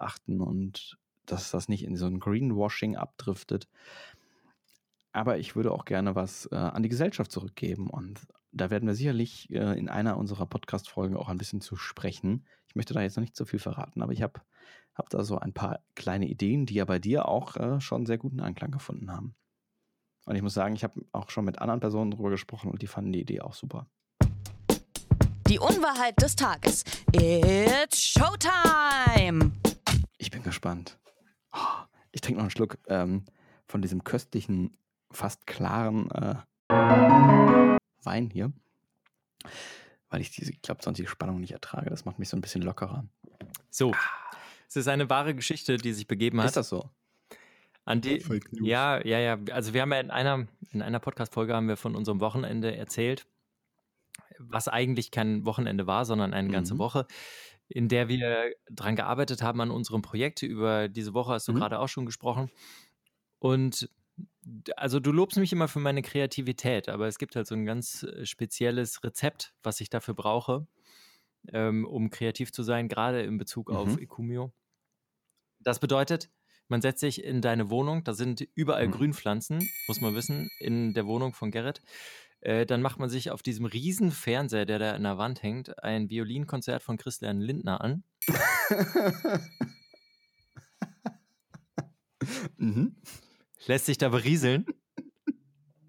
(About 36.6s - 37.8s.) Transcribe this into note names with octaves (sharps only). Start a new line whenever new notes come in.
A#2 C#5
B3 E5
C#3 A#5
G#3 B5
B3 C#6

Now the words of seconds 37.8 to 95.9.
Wein hier, weil ich diese, ich glaube, sonst die Spannung nicht ertrage. Das macht mich so ein bisschen lockerer. So. Es ist eine wahre Geschichte, die sich begeben hat. Ist das so? An die, ja, ja, ja. Also wir haben ja in einer, in einer Podcast-Folge haben wir von unserem Wochenende erzählt, was eigentlich kein Wochenende war, sondern eine ganze Mhm. Woche, in der wir dran gearbeitet haben an unserem Projekt. Über diese Woche hast du Mhm. gerade auch schon gesprochen. Und also du lobst mich immer für meine Kreativität, aber es gibt halt so ein ganz äh, spezielles Rezept, was ich dafür brauche, ähm, um kreativ zu sein, gerade in Bezug auf Mhm. Ekumio. Das bedeutet, man setzt sich in deine Wohnung, da sind überall Mhm. Grünpflanzen, muss man wissen, in der Wohnung von Gerrit. Äh, dann macht man sich auf diesem riesen Fernseher, der da in der Wand hängt, ein Violinkonzert von Christian Lindner an. mhm. Lässt sich da berieseln.